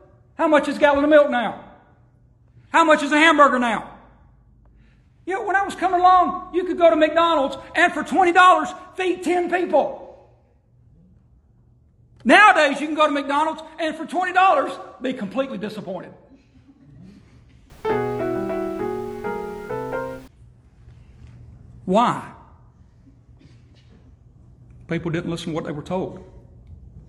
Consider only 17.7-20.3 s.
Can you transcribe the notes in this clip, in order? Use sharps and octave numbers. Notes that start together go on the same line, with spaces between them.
A4
B2 F#4 G#4
E4 F#4
G3
E4 F#4
A#2 F#4 G#4
F#3 A3 G#4 A#4
C3 A4 B4
A#4 C5